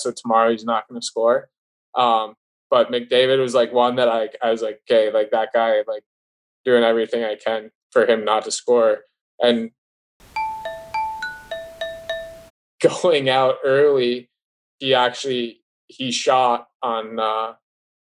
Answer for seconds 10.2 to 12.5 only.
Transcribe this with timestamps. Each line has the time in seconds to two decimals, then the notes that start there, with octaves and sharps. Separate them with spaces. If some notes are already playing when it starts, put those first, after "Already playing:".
10.36 A5
10.65 E5
10.94 A5
11.22 F#6
11.51 E5
11.81 E5
12.10 E5